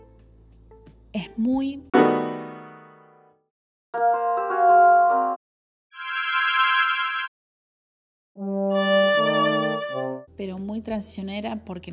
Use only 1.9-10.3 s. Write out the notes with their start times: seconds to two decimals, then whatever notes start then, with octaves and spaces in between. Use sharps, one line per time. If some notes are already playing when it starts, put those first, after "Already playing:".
1.94 D#3 G3 A3 B3 F#4
3.94 A#3 A#4
4.14 C5
4.37 G4 E6
4.50 F#4 F5 G#5
4.69 G#3
5.10 C4 A#4 D5
5.90 C6 E6 F6 G6 G#6 D7
8.38 G3
8.73 D5
9.16 D#3 A3
9.91 C3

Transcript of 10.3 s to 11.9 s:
pero muy transicionera porque